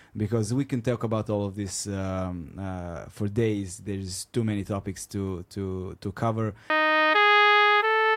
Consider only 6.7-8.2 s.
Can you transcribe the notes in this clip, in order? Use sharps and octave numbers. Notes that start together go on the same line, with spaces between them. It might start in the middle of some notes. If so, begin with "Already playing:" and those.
Already playing: D#4
G#4
A4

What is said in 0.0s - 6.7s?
because we can talk about all of this um, uh, for days. There's too many topics to to to cover.